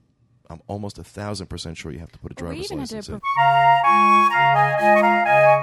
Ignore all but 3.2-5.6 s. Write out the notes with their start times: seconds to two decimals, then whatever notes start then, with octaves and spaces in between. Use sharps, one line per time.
3.24 C#6
3.36 C#3 F5 A#5
3.83 G#3 F4 G#5 C#6
4.30 C#3 F5 A#5
4.54 D#5 G#5
4.77 G#3 F4 D#5 G#5
4.95 C#6
5.01 F5 A#5
5.24 C#3 D#5 G#5
5.45 C#6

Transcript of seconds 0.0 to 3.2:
I'm almost a thousand percent sure you have to put a driver's license. we driver's even have license to in.